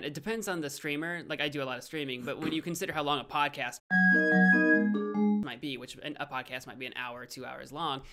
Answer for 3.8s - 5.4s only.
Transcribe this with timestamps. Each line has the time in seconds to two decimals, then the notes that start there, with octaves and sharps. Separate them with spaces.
3.91 F#3 G#6
4.11 B3 D#4 A#4 D#5
4.32 F#3
4.53 B3 D#4 A#4 D#5
4.73 G#3
4.94 D4 G#4
5.15 G#3